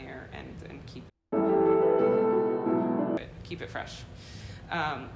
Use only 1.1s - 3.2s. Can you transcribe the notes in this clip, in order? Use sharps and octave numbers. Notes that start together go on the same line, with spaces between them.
F#2 E3 G3 A4
G4
A4
B4
C#2 B2 G3 A4
F#4
C#2 B2 F#3 E4
D4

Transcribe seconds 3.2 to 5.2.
it keep it fresh. Um,